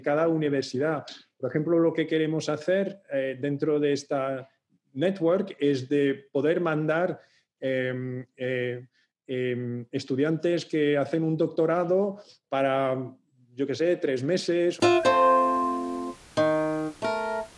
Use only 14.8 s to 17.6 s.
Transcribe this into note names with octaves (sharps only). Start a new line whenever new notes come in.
F4 E5 F#5
A3 C4 F4 C5
D#3
A3 A#4